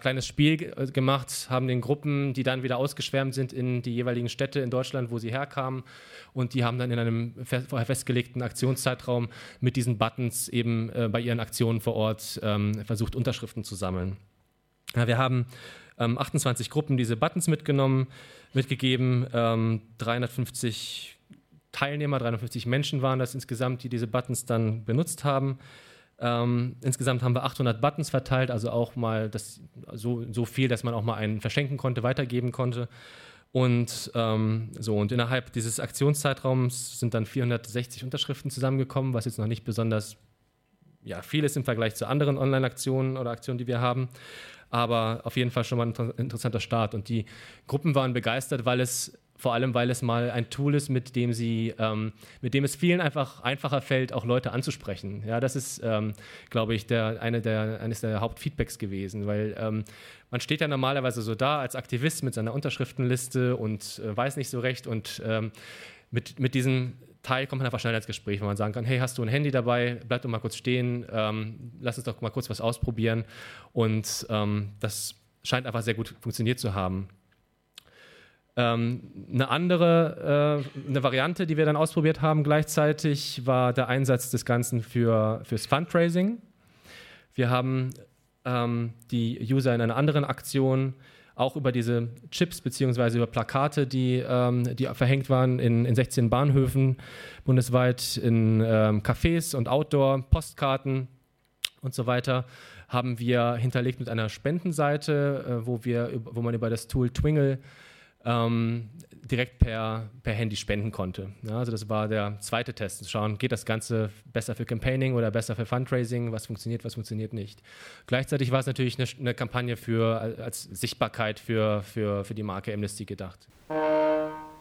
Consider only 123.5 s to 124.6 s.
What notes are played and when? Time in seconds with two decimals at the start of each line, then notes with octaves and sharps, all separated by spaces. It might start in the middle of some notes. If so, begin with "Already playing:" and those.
123.70 D#3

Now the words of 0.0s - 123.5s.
kleines Spiel äh, gemacht, haben den Gruppen, die dann wieder ausgeschwärmt sind in die jeweiligen Städte in Deutschland, wo sie herkamen und die haben dann in einem vorher festgelegten Aktionszeitraum mit diesen Buttons eben äh, bei ihren Aktionen vor Ort ähm, versucht, Unterschriften zu sammeln. Ja, wir haben ähm, 28 Gruppen diese Buttons mitgenommen, mitgegeben, ähm, 350 Teilnehmer, 350 Menschen waren das insgesamt, die diese Buttons dann benutzt haben. Ähm, insgesamt haben wir 800 Buttons verteilt, also auch mal das, so, so viel, dass man auch mal einen verschenken konnte, weitergeben konnte. Und ähm, so, und innerhalb dieses Aktionszeitraums sind dann 460 Unterschriften zusammengekommen, was jetzt noch nicht besonders ja, viel ist im Vergleich zu anderen Online-Aktionen oder Aktionen, die wir haben. Aber auf jeden Fall schon mal ein interessanter Start. Und die Gruppen waren begeistert, weil es vor allem, weil es mal ein Tool ist, mit dem sie, ähm, mit dem es vielen einfach einfacher fällt, auch Leute anzusprechen. Ja, das ist, ähm, glaube ich, der, eine der, eines der Hauptfeedbacks gewesen, weil ähm, man steht ja normalerweise so da als Aktivist mit seiner Unterschriftenliste und äh, weiß nicht so recht und ähm, mit, mit diesem Teil kommt man einfach schnell ins Gespräch, wo man sagen kann, hey, hast du ein Handy dabei? Bleib doch mal kurz stehen, ähm, lass uns doch mal kurz was ausprobieren und ähm, das scheint einfach sehr gut funktioniert zu haben. Ähm, eine andere äh, eine Variante, die wir dann ausprobiert haben gleichzeitig, war der Einsatz des Ganzen für, fürs Fundraising. Wir haben ähm, die User in einer anderen Aktion auch über diese Chips beziehungsweise über Plakate, die, ähm, die verhängt waren in, in 16 Bahnhöfen bundesweit, in ähm, Cafés und Outdoor, Postkarten und so weiter, haben wir hinterlegt mit einer Spendenseite, äh, wo, wir, wo man über das Tool Twingle ähm, direkt per, per Handy spenden konnte. Ja, also das war der zweite Test, zu schauen, geht das Ganze besser für Campaigning oder besser für Fundraising, was funktioniert, was funktioniert nicht. Gleichzeitig war es natürlich eine, eine Kampagne für, als Sichtbarkeit für, für, für die Marke Amnesty gedacht.